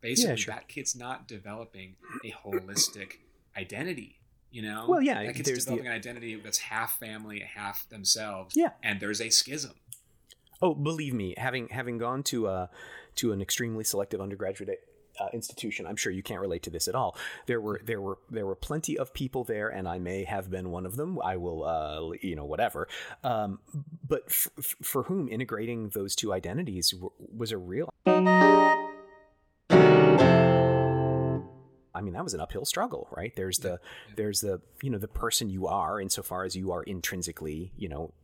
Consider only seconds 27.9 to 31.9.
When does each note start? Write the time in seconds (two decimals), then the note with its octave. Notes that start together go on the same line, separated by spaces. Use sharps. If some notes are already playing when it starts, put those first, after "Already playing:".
28.07 F#3 D#4
28.26 D#5 A#5
28.41 D4 G4 G#4
29.70 D2 C3 D#3 G3 C#4 F#4
30.18 F2 G#2 C3 E4 C5 A5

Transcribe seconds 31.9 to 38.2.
I mean, that was an uphill struggle, right? There's the yeah. there's the you know the person you are, insofar as you are intrinsically, you know,